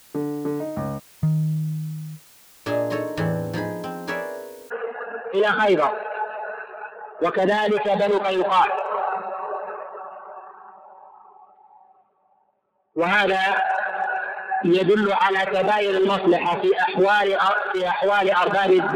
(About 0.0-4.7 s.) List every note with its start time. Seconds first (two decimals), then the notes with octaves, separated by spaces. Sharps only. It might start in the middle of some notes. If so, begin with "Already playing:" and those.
0.14 D3
0.45 D3
0.60 D#4
0.76 C#2
1.23 D#3
2.66 A#2 D4 G#4 D#5 E5 A#5
2.90 D#4 A4 C#5 D#5 A#5 C6
3.17 E2 A2 E3 C4 D4 F#5
3.53 F3 D#4 G#4 B5
3.84 C4
4.07 G#4 A#4 B4 C#5 D5 E5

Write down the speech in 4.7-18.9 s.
إلى خيبر. وكذلك بنو قينقاع. وهذا يدل على تباين المصلحة في أحوال في أحوال أرباب